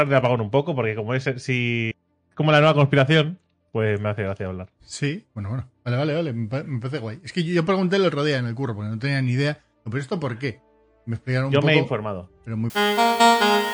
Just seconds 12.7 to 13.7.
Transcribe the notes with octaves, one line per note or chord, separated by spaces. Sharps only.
G#3
A#3
A#3
G#3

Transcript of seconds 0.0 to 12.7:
hablar del apagón un poco, porque como es si como la nueva conspiración, pues me hace gracia hablar. Sí, bueno, bueno. Vale, vale, vale. Me, pa- me parece guay. Es que yo, yo pregunté el otro día en el curro, porque no tenía ni idea. ¿Pero esto por qué? Me explicaron un Yo poco, me he informado. pero muy